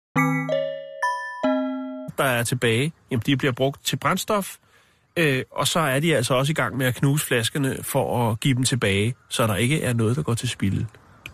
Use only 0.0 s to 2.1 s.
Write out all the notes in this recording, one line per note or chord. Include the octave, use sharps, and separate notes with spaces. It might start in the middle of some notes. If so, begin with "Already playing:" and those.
D#3 C4 D6 B6 C#7
C#5 D#5
B5 A6
C4 D#5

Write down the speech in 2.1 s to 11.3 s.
der er tilbage, jamen, de bliver brugt til brændstof, øh, og så er de altså også i gang med at knuse flaskerne for at give dem tilbage, så der ikke er noget, der går til spilde.